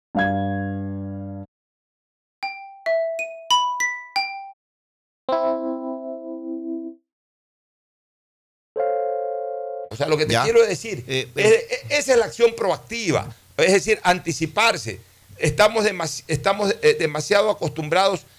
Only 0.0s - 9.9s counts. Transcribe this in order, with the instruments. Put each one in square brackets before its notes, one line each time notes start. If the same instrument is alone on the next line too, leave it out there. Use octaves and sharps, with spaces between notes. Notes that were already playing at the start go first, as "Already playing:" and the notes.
[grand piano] G2 F5 G#6
[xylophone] G5
E5
D#7
B5
B6
G5
[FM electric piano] C4 E4
[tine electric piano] A4 C5 C#5 F5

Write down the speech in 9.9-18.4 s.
O sea, lo que te Ya. quiero decir, Eh, es- es- esa es la acción proactiva, es decir, anticiparse. Estamos, demasi- estamos eh, demasiado acostumbrados